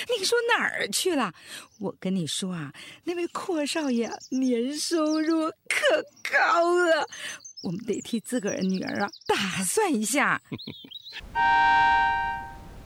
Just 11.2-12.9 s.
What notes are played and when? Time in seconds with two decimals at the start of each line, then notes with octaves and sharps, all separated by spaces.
11.36 G5 A#5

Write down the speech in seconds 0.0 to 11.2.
你说哪儿去了？我跟你说啊，那位阔少爷年收入可高了，我们得替自个儿女儿啊打算一下。